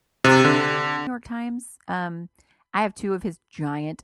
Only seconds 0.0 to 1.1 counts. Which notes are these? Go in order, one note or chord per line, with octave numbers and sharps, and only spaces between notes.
C3
D3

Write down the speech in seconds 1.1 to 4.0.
York Times. Um, I have two of his giant